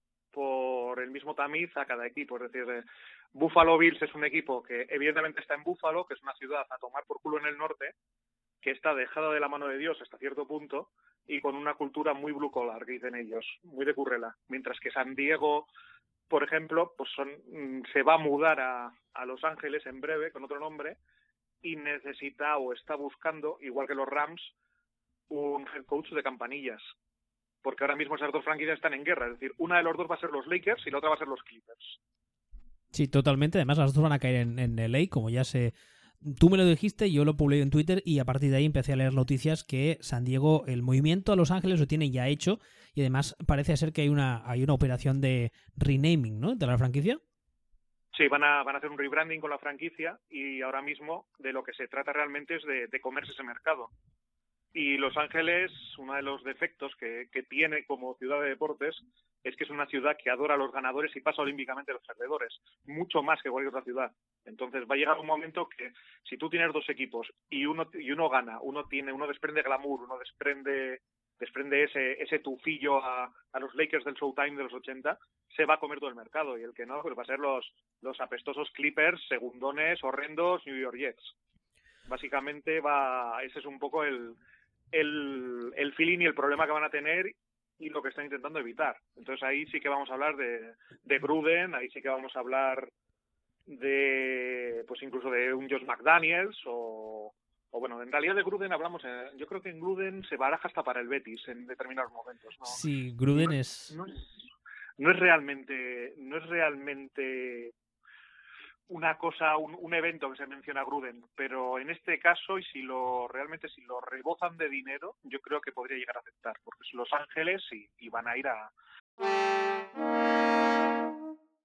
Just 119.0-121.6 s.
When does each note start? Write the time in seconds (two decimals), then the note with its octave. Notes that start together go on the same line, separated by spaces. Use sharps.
119.20 G3 A3 G4
119.96 A#3 C#4 D#4